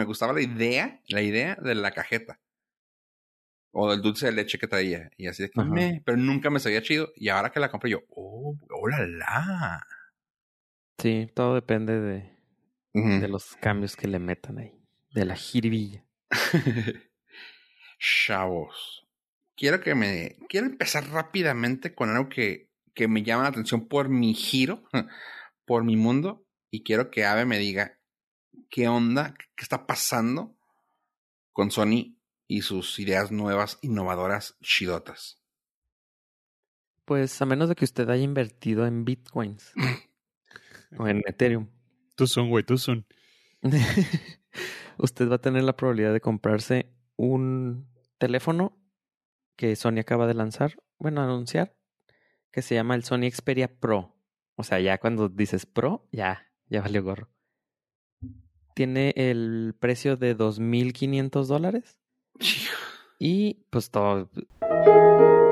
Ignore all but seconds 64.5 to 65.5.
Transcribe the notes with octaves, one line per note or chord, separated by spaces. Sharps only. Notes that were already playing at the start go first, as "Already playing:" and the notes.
E5
E3 D#5
G#4
E3
C#4 A#4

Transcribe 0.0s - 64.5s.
gustaba la idea, la idea de la cajeta. O del dulce de leche que traía. Y así de que me, pero nunca me sabía chido. Y ahora que la compré yo, oh, oh la la. Sí, todo depende de, de los cambios que le metan ahí, de la jiribilla. Chavos, quiero que me. Quiero empezar rápidamente con algo que, que me llama la atención por mi giro, por mi mundo. Y quiero que Ave me diga qué onda, qué está pasando con Sony y sus ideas nuevas, innovadoras, chidotas. Pues a menos de que usted haya invertido en bitcoins o en Ethereum, Tú son, güey, tú son. usted va a tener la probabilidad de comprarse un teléfono que Sony acaba de lanzar, bueno, anunciar, que se llama el Sony Xperia Pro. O sea, ya cuando dices Pro, ya, ya valió gorro. Tiene el precio de 2.500 dólares. Y pues todo,